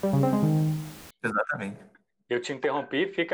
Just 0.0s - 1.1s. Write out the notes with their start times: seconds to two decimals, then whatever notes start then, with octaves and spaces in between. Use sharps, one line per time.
0.03 G3
0.13 C#3
0.23 C4
0.33 G#3
0.43 D#3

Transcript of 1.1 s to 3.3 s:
Exatamente. Eu te interrompi, fique